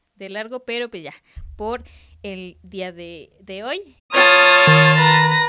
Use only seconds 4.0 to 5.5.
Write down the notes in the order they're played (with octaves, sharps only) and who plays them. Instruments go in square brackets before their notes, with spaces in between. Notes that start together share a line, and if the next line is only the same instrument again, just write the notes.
[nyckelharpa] F4 A5 [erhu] C#5 [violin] D#6 F6
[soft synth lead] D#3
[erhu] B4 [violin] A#5 A#6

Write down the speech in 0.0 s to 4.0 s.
de largo pero pues ya por el día de, de hoy